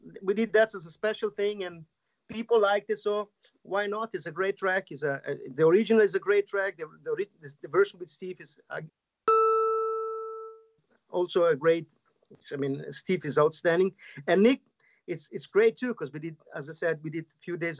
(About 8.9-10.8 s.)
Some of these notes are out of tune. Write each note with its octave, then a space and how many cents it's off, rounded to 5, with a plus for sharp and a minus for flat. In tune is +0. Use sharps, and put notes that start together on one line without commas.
A4 +25 E6 +0